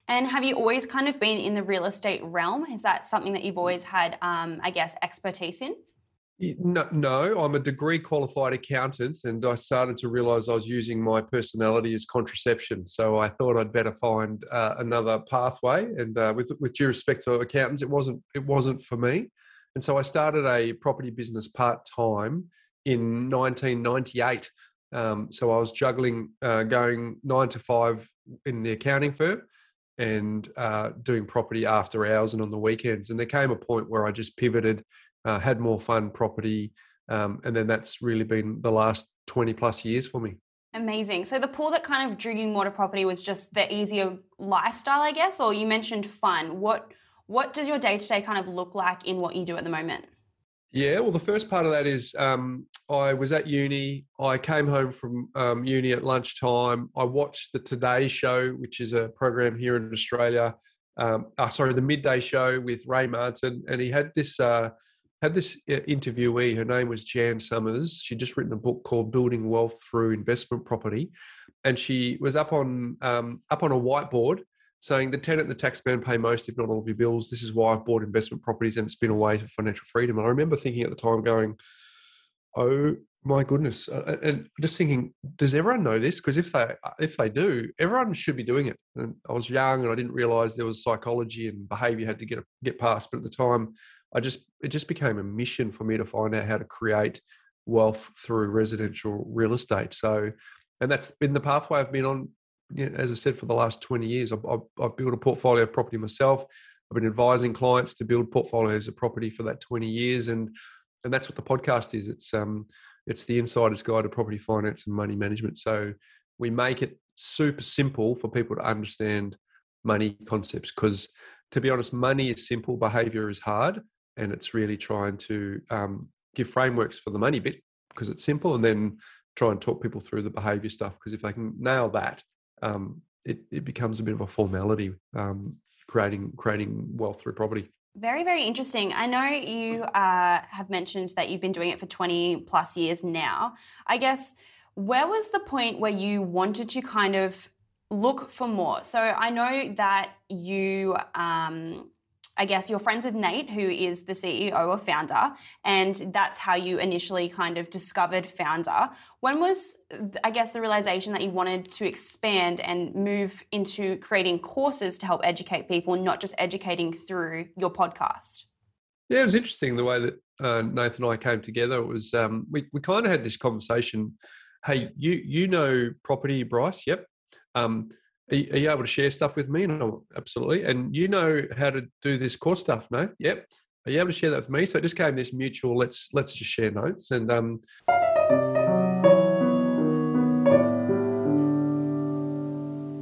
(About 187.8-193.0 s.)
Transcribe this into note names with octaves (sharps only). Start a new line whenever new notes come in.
F5
E5
D#5
C3 D5
D#5
F#3
E3 C#5
B3
D#3
B3
C#5
A2 D5
G3
D3